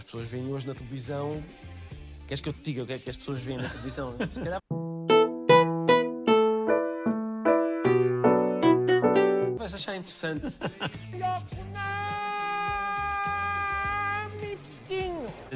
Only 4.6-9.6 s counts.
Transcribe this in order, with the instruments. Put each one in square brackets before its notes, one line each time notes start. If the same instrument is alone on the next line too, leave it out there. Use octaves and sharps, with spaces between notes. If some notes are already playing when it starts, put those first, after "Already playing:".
[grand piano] E3
[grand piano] B3 E4 [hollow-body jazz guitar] A4
[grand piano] E3 [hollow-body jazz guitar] B4
[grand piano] B3 E4 [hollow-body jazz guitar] B4
[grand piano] A3 [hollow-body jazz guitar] A4
[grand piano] E4 B4 D5
A3
E4 B4 D5
[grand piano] B2 [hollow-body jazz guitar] G4
[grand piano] F#3 B3 D4 A4
[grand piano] B2 [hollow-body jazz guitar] E4
[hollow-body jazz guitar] F#4
[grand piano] F#3 B3 D4 A4
[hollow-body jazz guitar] G4
[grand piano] B2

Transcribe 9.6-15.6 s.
vais achar interessante. A